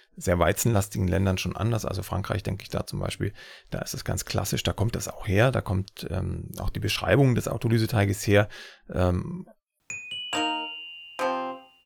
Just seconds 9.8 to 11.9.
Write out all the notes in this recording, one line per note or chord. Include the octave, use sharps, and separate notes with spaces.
D#7
F#7
A#3 D#4 A#4 F7
C3 F3 C4